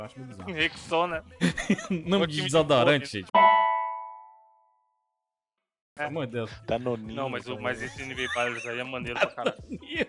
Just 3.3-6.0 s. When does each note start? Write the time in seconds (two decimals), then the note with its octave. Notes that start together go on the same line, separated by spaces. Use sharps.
3.35 E5 F#5 A5 B5